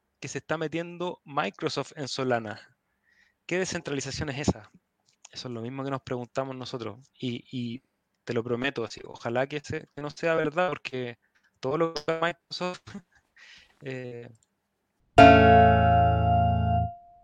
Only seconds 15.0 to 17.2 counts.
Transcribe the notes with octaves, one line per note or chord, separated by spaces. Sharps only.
E2 A2 A3 C#4 F5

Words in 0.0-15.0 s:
que se está metiendo Microsoft en Solana. ¿Qué descentralización es esa? Eso es lo mismo que nos preguntamos nosotros. Y, te lo prometo, así, ojalá que, no sea verdad, porque todo lo que Microsoft, eh,